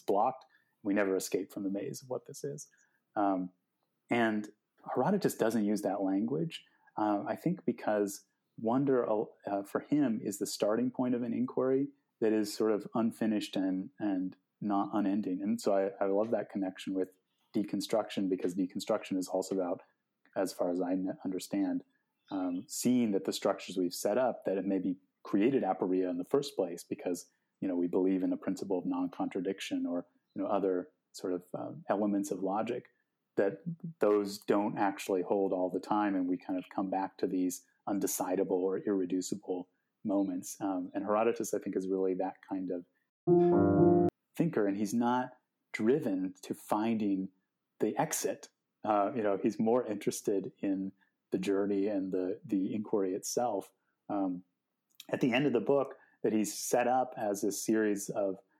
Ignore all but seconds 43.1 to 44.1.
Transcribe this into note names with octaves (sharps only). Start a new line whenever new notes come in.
F3
G2
F3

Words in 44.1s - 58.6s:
thinker, and he's not driven to finding the exit. Uh, you know, he's more interested in the journey and the the inquiry itself. Um, at the end of the book, that he's set up as a series of